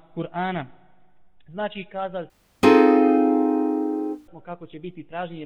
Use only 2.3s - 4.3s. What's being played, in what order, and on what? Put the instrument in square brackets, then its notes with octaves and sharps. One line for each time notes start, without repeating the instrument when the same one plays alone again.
[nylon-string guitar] C4 D#4 F4 G#4 A4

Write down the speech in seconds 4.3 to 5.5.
smo kako će biti traženje